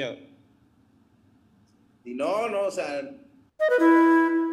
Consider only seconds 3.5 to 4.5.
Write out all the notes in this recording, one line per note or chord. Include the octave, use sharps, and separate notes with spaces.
D#5
B4
E4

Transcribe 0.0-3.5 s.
A... Y no, no, o sea,